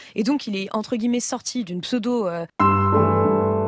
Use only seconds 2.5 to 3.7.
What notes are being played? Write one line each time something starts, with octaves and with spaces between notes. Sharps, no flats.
G2 C6 E6
E3 A3 D4
G2